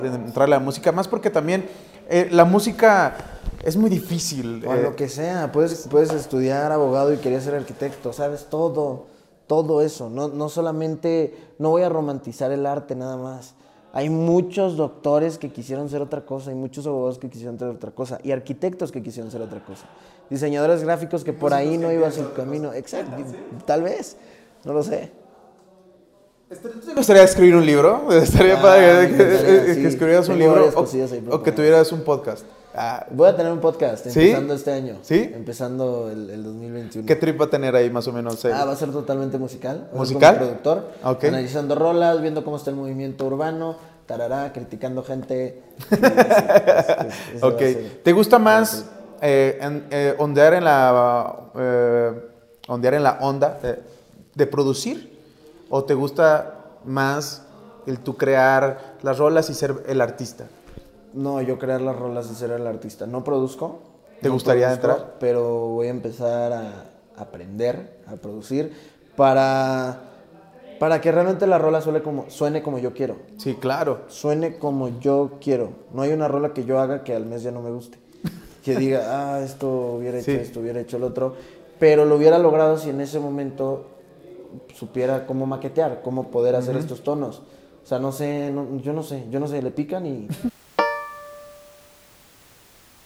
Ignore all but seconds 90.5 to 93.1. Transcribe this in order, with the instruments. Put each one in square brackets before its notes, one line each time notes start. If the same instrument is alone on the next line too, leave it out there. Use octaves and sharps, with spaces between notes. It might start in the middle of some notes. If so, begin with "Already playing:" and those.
[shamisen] A#4 [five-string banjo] D5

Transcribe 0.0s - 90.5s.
de entrarle a la música, más porque también eh, la música es muy difícil. O eh, lo que sea, puedes, puedes estudiar abogado y querías ser arquitecto, sabes, todo, todo eso. No, no solamente, no voy a romantizar el arte nada más. Hay muchos doctores que quisieron ser otra cosa, hay muchos abogados que quisieron ser otra cosa, y arquitectos que quisieron ser otra cosa. Diseñadores gráficos que por ahí no iba su camino. Exacto, tal vez, no lo sé. ¿Te gustaría escribir un libro? Estaría Ah, padre que, escribieras un libro o, que tuvieras un podcast. Ah, Voy a tener un podcast ¿Sí? empezando este año. ¿Sí? Empezando el, el 2021. ¿Qué trip va a tener ahí más o menos? Ah, va a ser totalmente musical. Va ¿Musical? como productor. Analizando rolas, viendo cómo está el movimiento urbano, tarará, criticando gente. Es- es- ok. ¿Te gusta más eh, en- eh, ondear en la eh, ondear en la onda eh, de producir o te gusta más el tú crear las rolas y ser el artista? No, yo crear las rolas y ser el artista. No produzco. ¿Te no gustaría produzco, entrar? Pero voy a empezar a aprender a producir para, para que realmente la rola suene como, suene como yo quiero. Sí, claro. suene como yo quiero. No hay una rola que yo haga que al mes ya no me guste. Que diga, ah, esto hubiera hecho Sí. esto, hubiera hecho el otro. Pero lo hubiera logrado si en ese momento supiera cómo maquetear, cómo poder hacer estos tonos. O sea, no sé, no- yo no sé, yo no sé, le pican y...